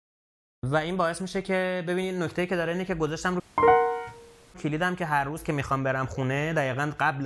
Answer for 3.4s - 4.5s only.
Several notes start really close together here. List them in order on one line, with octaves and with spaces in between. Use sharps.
C6 A#4 F#5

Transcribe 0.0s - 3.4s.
و این باعث میشه که ببینید نکته که داره اینه که گذاشتم رو